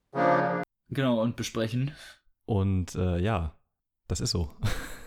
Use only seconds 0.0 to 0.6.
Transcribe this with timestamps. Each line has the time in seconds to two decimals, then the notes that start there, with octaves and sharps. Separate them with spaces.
0.14 C#3 F3 A#3 D4